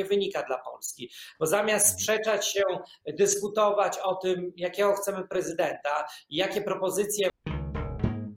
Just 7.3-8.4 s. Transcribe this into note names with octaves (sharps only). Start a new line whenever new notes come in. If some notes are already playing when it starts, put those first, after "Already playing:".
C#2 D#3
E1 C#2 G#2
G#2 G#3 A#3